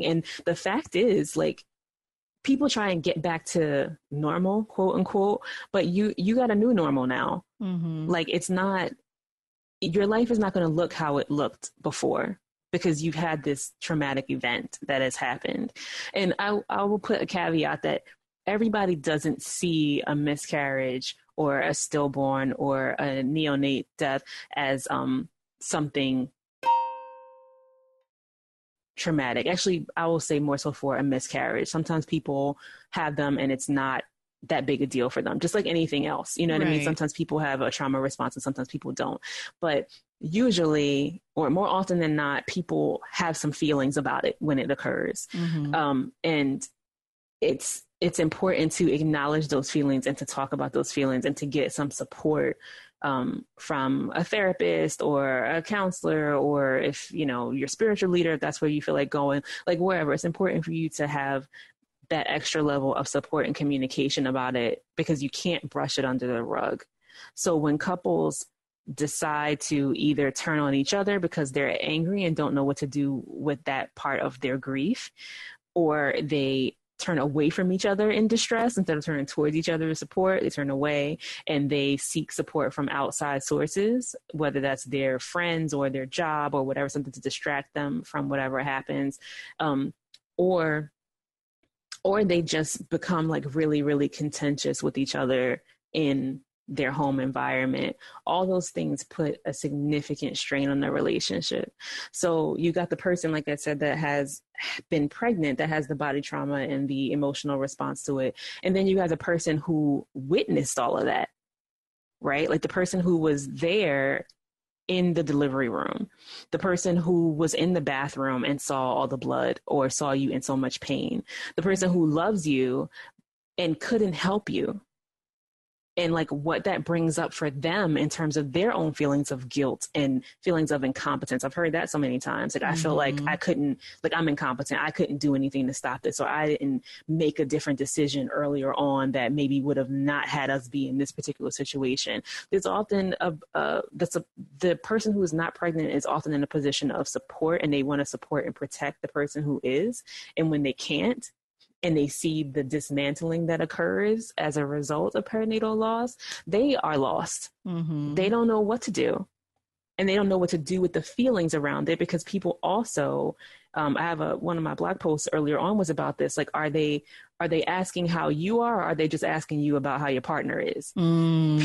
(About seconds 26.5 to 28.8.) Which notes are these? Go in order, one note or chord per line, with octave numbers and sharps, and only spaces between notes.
C5 A#5